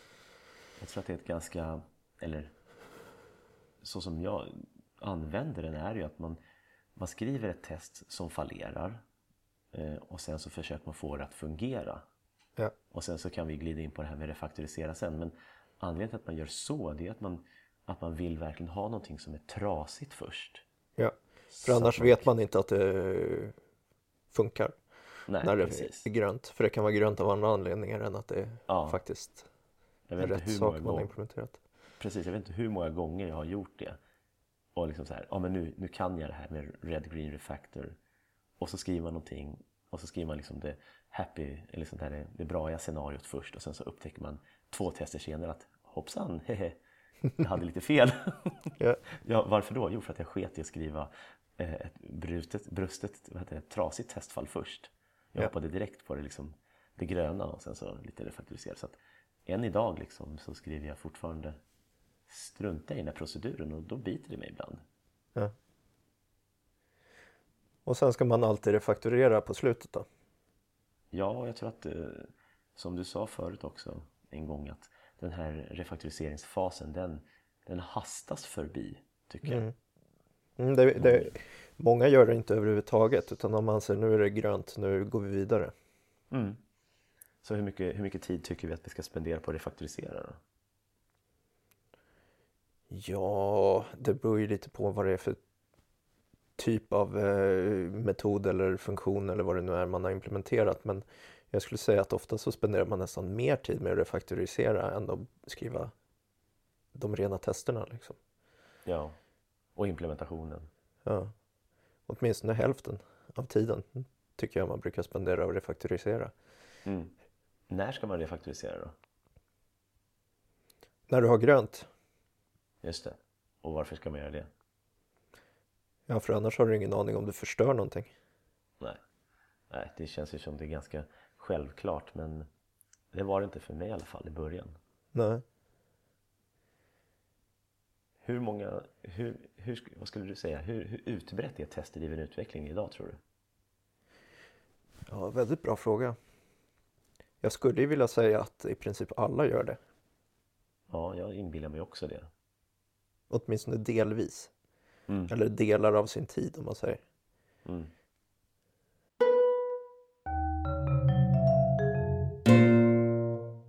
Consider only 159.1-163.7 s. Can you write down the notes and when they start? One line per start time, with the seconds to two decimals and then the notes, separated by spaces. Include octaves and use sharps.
159.20 B4
160.26 D#2
160.65 C#3
160.87 C3
161.09 F#3
161.34 E5
161.47 F5
161.79 G#4
161.95 F2
162.46 A#2 C5